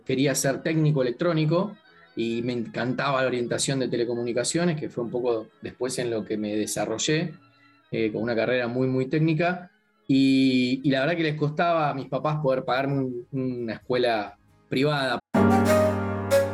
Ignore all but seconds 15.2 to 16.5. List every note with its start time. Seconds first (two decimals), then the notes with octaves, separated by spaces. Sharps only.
15.34 G2 G3 A#3 C#4 G#4 E5
15.50 G5
15.67 D#5
16.31 C#5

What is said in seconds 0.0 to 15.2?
quería ser técnico electrónico y me encantaba la orientación de telecomunicaciones, que fue un poco después en lo que me desarrollé, eh, con una carrera muy, muy técnica. Y, la verdad que les costaba a mis papás poder pagarme una escuela privada.